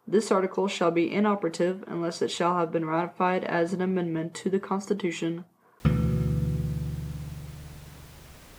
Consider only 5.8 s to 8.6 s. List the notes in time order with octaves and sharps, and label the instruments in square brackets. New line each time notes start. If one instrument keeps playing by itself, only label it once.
[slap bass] D2 B2 E3